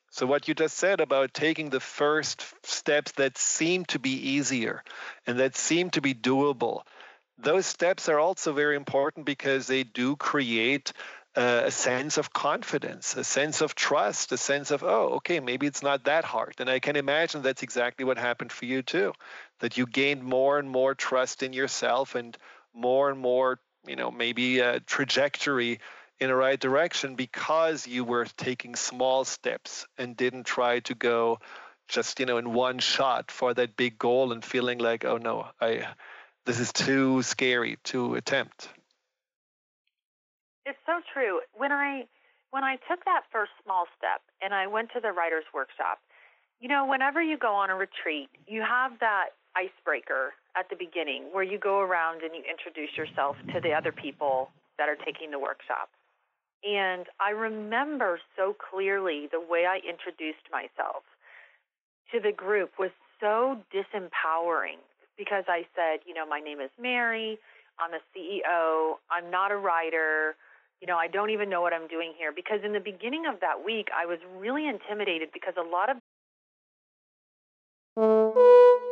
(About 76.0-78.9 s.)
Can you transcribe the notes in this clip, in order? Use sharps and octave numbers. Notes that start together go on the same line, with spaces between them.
A3
B4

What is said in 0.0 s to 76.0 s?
So, what you just said about taking the first steps that seem to be easier and that seem to be doable, those steps are also very important because they do create uh, a sense of confidence, a sense of trust, a sense of, oh, okay, maybe it's not that hard. And I can imagine that's exactly what happened for you too, that you gained more and more trust in yourself and more and more, you know, maybe a trajectory in the right direction because you were taking small steps and didn't try to go just you know in one shot for that big goal and feeling like oh no i this is too scary to attempt. It's so true. When i when i took that first small step and i went to the writers workshop you know whenever you go on a retreat you have that icebreaker at the beginning where you go around and you introduce yourself to the other people that are taking the workshop and I remember so clearly the way I introduced myself to the group was so disempowering because I said, you know, my name is Mary. I'm a CEO. I'm not a writer. You know, I don't even know what I'm doing here. Because in the beginning of that week, I was really intimidated because a lot of